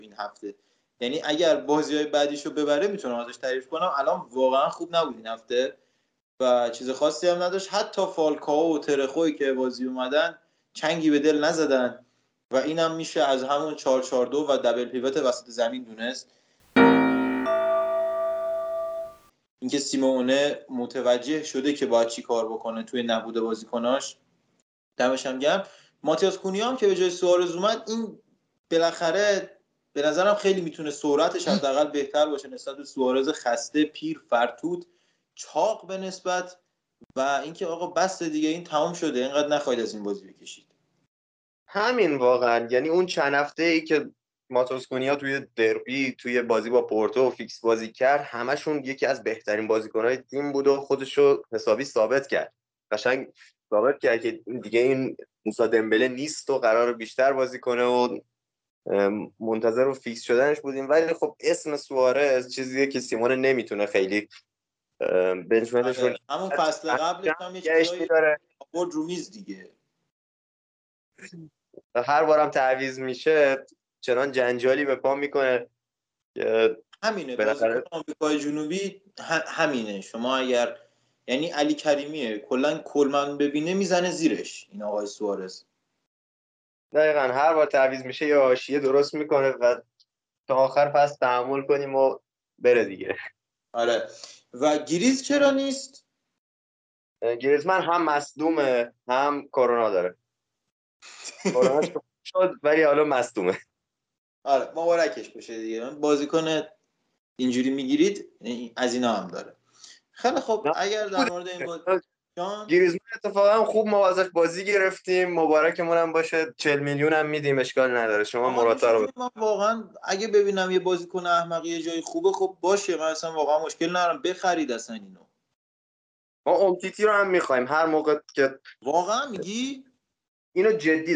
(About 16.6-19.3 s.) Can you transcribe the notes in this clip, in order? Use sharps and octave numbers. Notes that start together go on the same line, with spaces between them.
A1 C4 A#4
E5 D6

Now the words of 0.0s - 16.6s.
این هفته. یعنی اگر بازی های بعدیشو ببره می‌تونم ازش تعریف کنم. الان واقعا خوب نبود این هفته و چیز خاصی هم نداشت. حتی فالکاو و ترخوی که بازی اومدن چنگی به دل نزدن. و اینم میشه از همون 442 و دبل پیوت وسط زمین دونست.